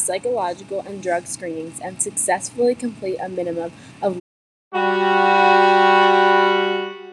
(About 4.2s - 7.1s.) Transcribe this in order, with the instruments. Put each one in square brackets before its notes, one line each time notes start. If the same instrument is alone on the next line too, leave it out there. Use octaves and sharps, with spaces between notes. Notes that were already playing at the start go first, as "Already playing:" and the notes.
[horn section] G3 F#4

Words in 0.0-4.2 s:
psychological and drug screenings and successfully complete a minimum of